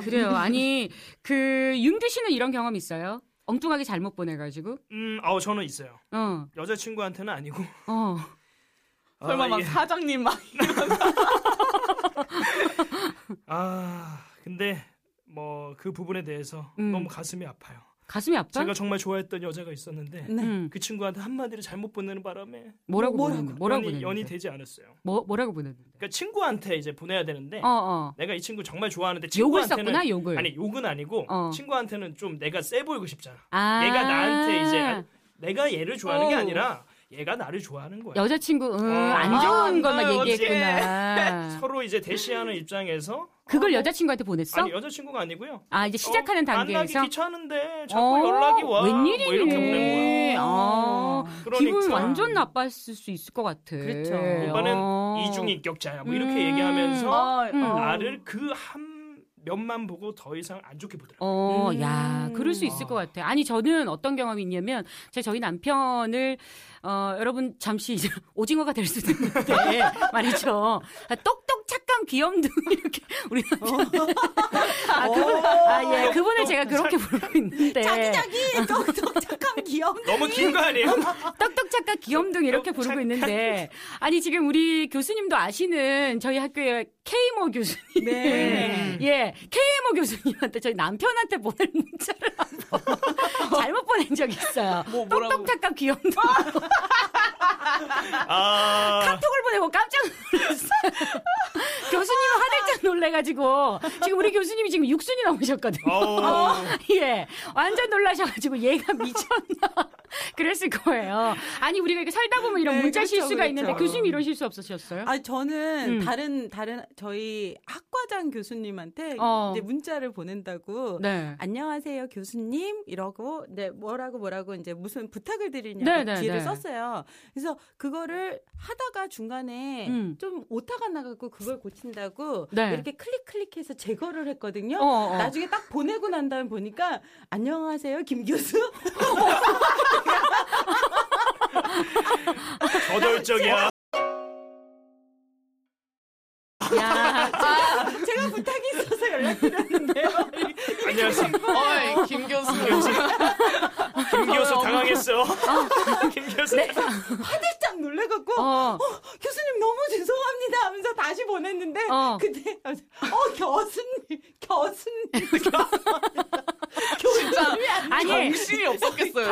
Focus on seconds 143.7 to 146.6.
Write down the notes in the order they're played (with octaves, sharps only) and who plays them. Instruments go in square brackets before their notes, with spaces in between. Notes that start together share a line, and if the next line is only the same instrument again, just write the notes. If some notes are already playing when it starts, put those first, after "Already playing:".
[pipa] C4 F#4 C#5 D#5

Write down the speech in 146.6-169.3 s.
야, 제가 부탁이 있어서 연락드렸는데요. 안녕하세요. 어이, 김 교수. 김 교수 당황했어. 김 교수. 화들짝 놀래갖고 어. 어, 교수님 너무 죄송합니다 하면서 다시 보냈는데 어. 그때 어 교수님 교수님 진짜 아니 정신이 없었겠어요.